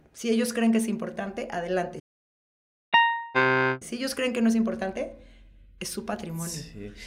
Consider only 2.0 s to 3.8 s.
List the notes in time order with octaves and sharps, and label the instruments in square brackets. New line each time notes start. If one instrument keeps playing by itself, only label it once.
[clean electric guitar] A#5
[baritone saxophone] C3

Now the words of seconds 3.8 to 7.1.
Si ellos creen que no es importante, es su patrimonio. Sí.